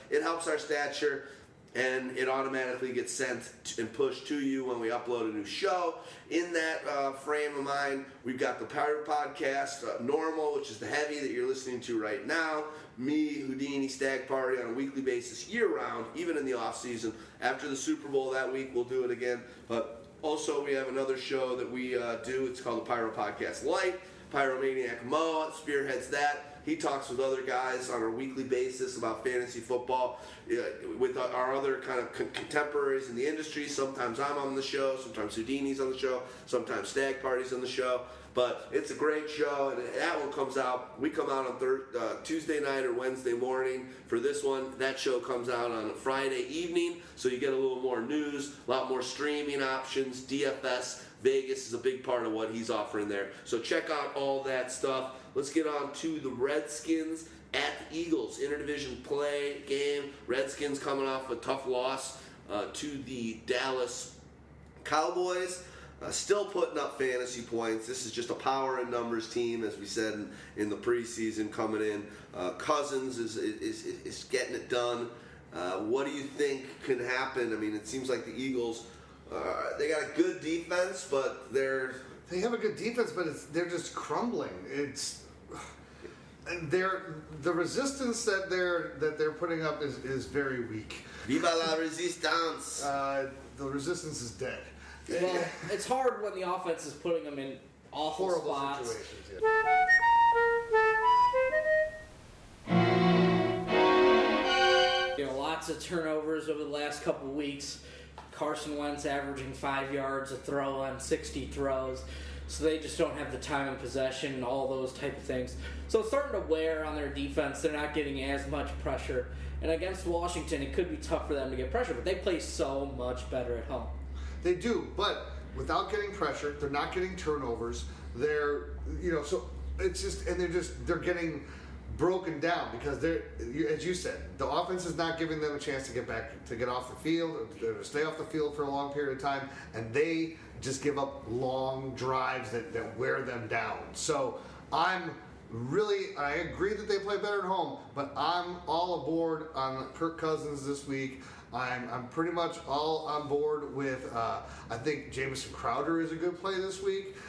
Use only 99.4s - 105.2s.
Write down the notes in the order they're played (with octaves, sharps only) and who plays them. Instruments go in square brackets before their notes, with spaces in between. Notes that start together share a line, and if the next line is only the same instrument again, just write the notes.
[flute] A4
F#5
A#6
A#5
A#4
A4
B5
C5
D#5
D#5
[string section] A#2 F3 E4 F#4
A#3 C#4 D#4 E4 F#4 C5
F#4 C5 G5 F#6 G6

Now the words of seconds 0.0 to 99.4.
It helps our stature, and it automatically gets sent and pushed to you when we upload a new show. In that uh, frame of mind, we've got the Pyro Podcast, uh, Normal, which is the heavy that you're listening to right now. Me, Houdini, Stagg Party on a weekly basis, year round, even in the off season. After the Super Bowl that week, we'll do it again. But also, we have another show that we uh, do. It's called the Pyro Podcast Light. Pyromaniac Mo spearheads that. He talks with other guys on a weekly basis about fantasy football uh, with our other kind of con- contemporaries in the industry. Sometimes I'm on the show, sometimes Houdini's on the show, sometimes Stagg Party's on the show. But it's a great show, and that one comes out. We come out on thir- uh, Tuesday night or Wednesday morning for this one. That show comes out on Friday evening, so you get a little more news, a lot more streaming options. DFS Vegas is a big part of what he's offering there. So check out all that stuff. Let's get on to the Redskins at the Eagles interdivision play game. Redskins coming off a tough loss uh, to the Dallas Cowboys. Uh, still putting up fantasy points. This is just a power and numbers team, as we said in, in the preseason coming in. Uh, Cousins is, is, is, is getting it done. Uh, what do you think can happen? I mean, it seems like the Eagles, uh, they got a good defense, but they're They have a good defense, but it's, they're just crumbling. It's and they're the resistance that they're that they're putting up is, is very weak. Viva la resistance. Uh, the resistance is dead. Well, it's hard when the offense is putting them in awful Horrible spots. situations, yes.